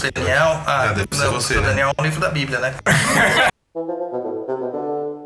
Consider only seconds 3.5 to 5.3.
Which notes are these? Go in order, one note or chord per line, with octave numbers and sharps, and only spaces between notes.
E3
F3
F3
B2
A2
C3
B2
D3